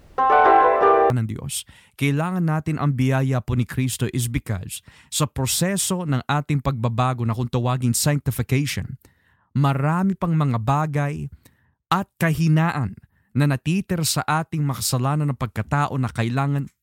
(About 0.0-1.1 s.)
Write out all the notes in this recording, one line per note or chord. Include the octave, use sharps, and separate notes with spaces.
C4
A4 D5 E5 F#5
C4 E4 G4 C5
B4
A#3 G4 D5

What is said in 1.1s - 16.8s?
ng Diyos. Kailangan natin ang biyaya po ni Kristo is because sa proseso ng ating pagbabago na kung tawagin sanctification, marami pang mga bagay at kahinaan na natitira sa ating makasalanan ng pagkatao na kailangan